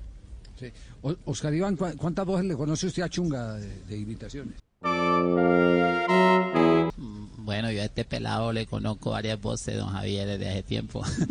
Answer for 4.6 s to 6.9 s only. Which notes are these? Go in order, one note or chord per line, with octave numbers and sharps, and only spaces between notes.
F2 A4 D5 D6
A#4 F5
F#3 E5 A#5 C6
E2 E4 G#4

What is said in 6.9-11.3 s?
Bueno, yo a este pelado le conozco varias voces, don Javier, desde hace tiempo.